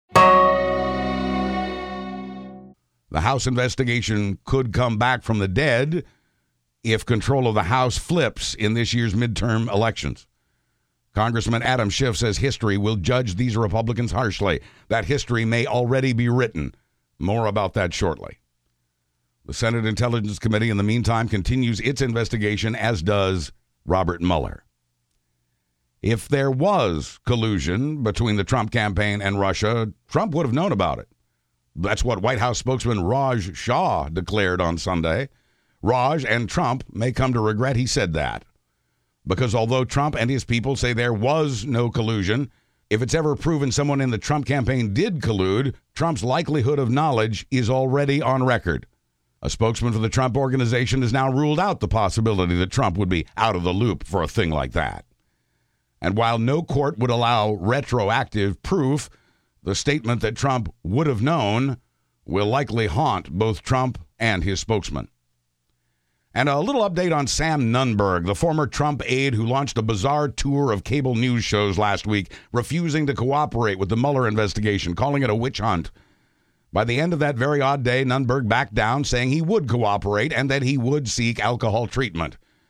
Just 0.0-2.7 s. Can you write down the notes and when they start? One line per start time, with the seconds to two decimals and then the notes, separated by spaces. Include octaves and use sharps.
0.16 C2 F#3 F#4 C#5 D#5